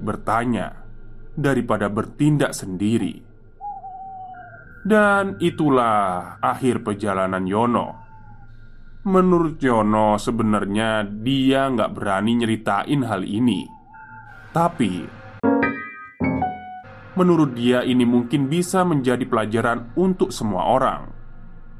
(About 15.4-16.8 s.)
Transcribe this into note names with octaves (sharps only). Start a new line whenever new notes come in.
A#3 C#4 B4
D#6 G6 G#6 A#6 B6 D7
E1 F2 C#7
F#5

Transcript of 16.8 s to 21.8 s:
menurut dia ini mungkin bisa menjadi pelajaran untuk semua orang.